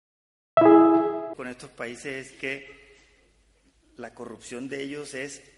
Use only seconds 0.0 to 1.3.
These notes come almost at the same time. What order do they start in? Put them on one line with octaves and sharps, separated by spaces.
E5 E4 G#4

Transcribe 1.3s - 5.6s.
con estos países es que la corrupción de ellos es